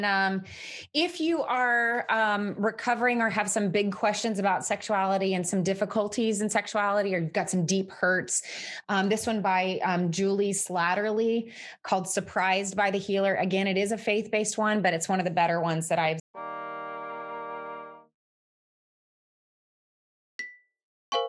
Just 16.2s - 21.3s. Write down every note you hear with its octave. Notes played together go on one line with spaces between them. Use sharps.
D#3 G3 A#3
B6
A#4 C5 F5 G#5 C#6